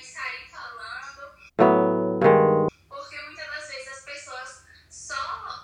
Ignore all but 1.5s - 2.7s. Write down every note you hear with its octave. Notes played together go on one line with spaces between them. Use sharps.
A2 F#3 B3
G2 D#3 G#3